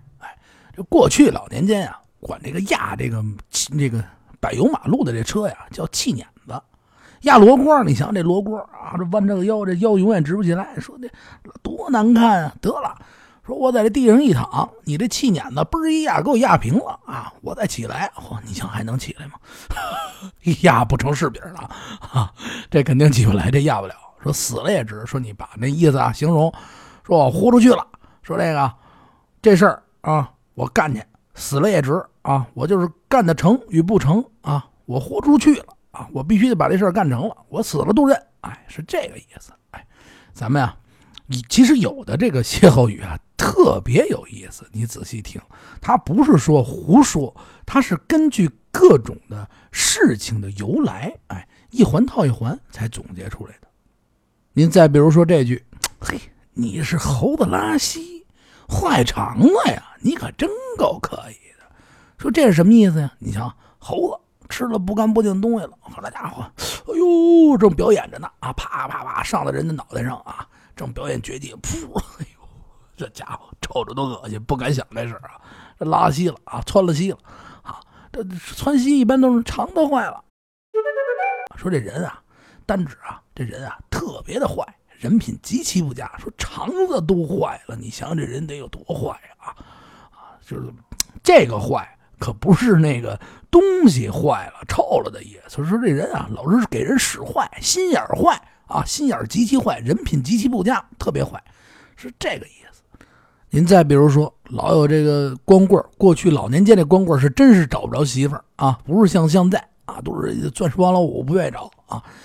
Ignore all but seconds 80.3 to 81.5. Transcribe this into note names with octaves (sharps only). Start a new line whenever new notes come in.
A4
D5
C#5
B4
F#5
G5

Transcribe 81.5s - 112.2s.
说这人啊，单指啊，这人啊特别的坏，人品极其不佳。说肠子都坏了，你想想这人得有多坏啊！啊，就是这个坏，可不是那个东西坏了、臭了的意思。说这人啊，老是给人使坏，心眼坏啊，心眼极其坏，人品极其不佳，特别坏。是这个意思。您再比如说，老有这个光棍过去老年间这光棍是真是找不着媳妇儿啊，不是像现在啊，都是钻石王老五不愿意找啊。